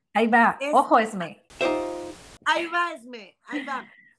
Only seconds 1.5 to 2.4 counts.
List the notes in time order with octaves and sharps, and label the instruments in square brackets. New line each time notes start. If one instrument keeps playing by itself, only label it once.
[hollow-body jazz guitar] D#4 F4 G4 C5 E5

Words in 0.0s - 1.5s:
Ahí va, ojo Esme.